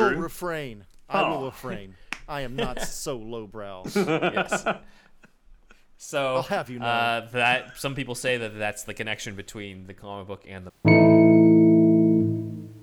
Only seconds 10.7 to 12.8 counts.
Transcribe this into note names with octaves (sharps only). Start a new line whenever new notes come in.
A2 E3 A3 D#4 E4 C#7